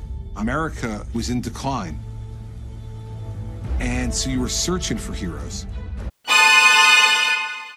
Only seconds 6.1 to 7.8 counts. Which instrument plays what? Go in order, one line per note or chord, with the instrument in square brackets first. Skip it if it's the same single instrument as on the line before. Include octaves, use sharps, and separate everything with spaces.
[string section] A5 C6 D#6 F#6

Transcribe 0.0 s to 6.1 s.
America was in decline. And so you were searching for heroes.